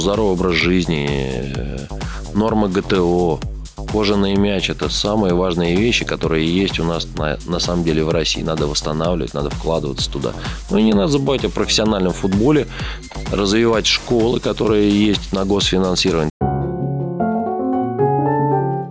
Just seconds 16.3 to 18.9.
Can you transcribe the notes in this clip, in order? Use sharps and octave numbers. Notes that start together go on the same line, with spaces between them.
C#2 F#4 F#5
F3
C#3
F3
A3 F5
A3 F5
F#4 F#5
C4
F#4 F#5
A#2
C#3 G#4 G#5
D4
A4 A5
C#3
G4 G5
F3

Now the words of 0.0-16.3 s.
здоровый образ жизни, э, нормы ГТО, кожаный мяч– это самые важные вещи, которые есть у нас на, на самом деле в России. Надо восстанавливать, надо вкладываться туда. Ну и не надо забывать о профессиональном футболе, развивать школы, которые есть на госфинансировании,